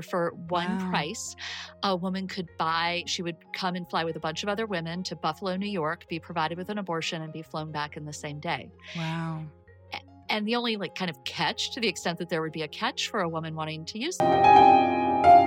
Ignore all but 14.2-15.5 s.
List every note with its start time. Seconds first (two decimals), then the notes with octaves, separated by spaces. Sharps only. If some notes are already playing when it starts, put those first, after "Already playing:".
Already playing: C3 F3 D#5 G5
14.32 G5
14.44 G#5
14.56 G5
15.24 F5